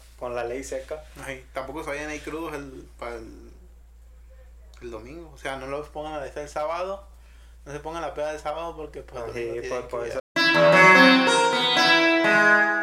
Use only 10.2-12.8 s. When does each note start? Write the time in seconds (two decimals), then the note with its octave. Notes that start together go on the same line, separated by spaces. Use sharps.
10.36 E4
10.54 E2
10.72 F#3
10.95 C4
11.27 A#4
11.53 B3
11.77 E4
12.24 G#3